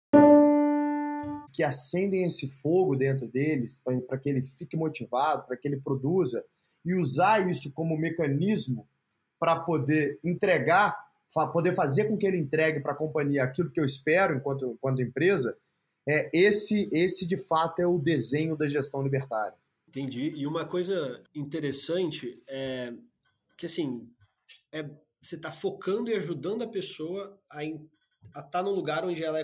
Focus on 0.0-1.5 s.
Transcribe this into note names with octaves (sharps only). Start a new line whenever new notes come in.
D4